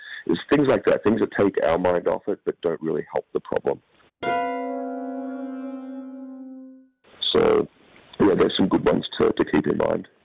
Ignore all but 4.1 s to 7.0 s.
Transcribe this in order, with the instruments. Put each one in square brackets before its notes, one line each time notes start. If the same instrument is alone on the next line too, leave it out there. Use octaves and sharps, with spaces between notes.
[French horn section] C4 [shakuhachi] C#4 [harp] B4 [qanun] F5